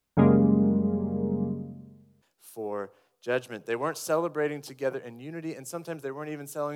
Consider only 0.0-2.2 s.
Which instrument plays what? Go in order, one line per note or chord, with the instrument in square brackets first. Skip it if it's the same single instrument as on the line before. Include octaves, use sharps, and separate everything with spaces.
[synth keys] F#2 C#3 G3 G#3 A#3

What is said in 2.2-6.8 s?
for judgment. They weren't celebrating together in unity, and sometimes they weren't even